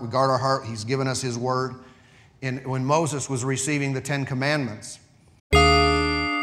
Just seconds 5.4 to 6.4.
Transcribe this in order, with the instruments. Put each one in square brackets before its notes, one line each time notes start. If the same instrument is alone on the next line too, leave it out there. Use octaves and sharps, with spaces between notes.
[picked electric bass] D#2 [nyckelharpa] D4 [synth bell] G#4 F5 [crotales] D#6 C7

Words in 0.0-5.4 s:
We guard our heart. He's given us His word. And when Moses was receiving the Ten Commandments